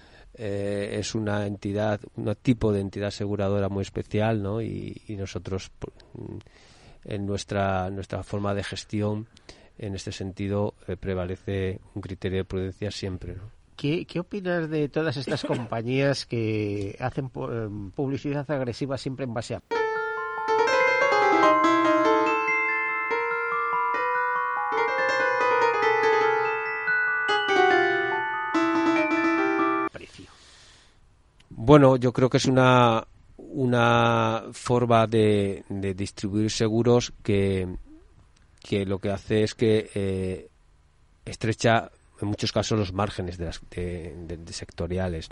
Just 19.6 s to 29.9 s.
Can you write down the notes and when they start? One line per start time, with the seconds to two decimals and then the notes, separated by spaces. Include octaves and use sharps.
19.71 A#4
19.75 A4 A6
19.96 F6
20.17 C6
20.38 A5
20.48 A4
20.58 A#4 E6
20.67 C5
20.73 B4
20.80 C7
20.87 C5
21.01 C#5 G6
21.12 G#4
21.22 G4 E6
21.32 E4
21.43 D#4 C6
21.64 E4 G#6
21.85 D#4 F6
22.05 A4 C6
22.26 A4 E7
22.48 C7
22.68 A6
22.89 E6
23.10 A#4 B5
23.31 F6
23.52 D6
23.73 B5
23.94 B4 A#6
24.15 F#6
24.36 C#6
24.57 G#5
24.72 A4
24.77 A#4 C7
24.88 C5
24.98 C5 A6
25.09 C5
25.20 B4 F#6
25.40 B4 D#6
25.51 A#4
25.61 A#4 D#7
25.74 G#4
25.82 A4 B6
26.03 A4 G#6
26.12 G#4
26.21 A4 F6
26.45 E7
26.66 B6
26.87 F#6
27.08 D6
27.28 G#4 F#7
27.48 G4 C#7
27.56 F#4
27.70 F4 A6
27.91 F#6
28.12 A5
28.34 D#6
28.54 E4 C6
28.75 E4 A5
28.86 E4
28.96 D#4 D7
29.11 E4
29.17 A6
29.24 E4
29.38 G4 F6
29.59 E4 D6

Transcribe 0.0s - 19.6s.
eh, es una entidad, un tipo de entidad aseguradora muy especial, ¿no? Y, nosotros, en nuestra, nuestra forma de gestión, en este sentido, eh, prevalece un criterio de prudencia siempre, ¿no? ¿Qué, opinas de todas estas compañías que hacen eh, publicidad agresiva siempre en base a